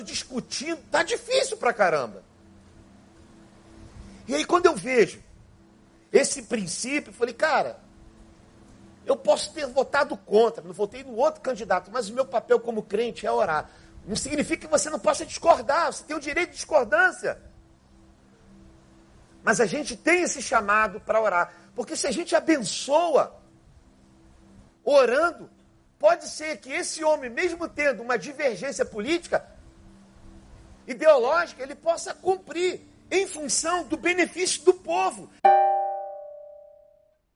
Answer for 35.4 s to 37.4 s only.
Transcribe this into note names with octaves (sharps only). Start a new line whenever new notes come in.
F#4 D5 D#5 G5